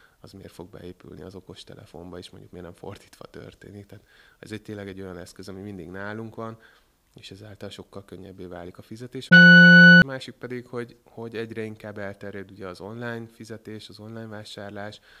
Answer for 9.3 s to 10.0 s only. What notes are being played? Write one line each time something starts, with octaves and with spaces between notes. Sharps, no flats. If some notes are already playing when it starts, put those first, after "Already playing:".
F3 F#6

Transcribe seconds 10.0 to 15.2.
A másik pedig, hogy, hogy egyre inkább elterjed ugye az online fizetés, az online vásárlás,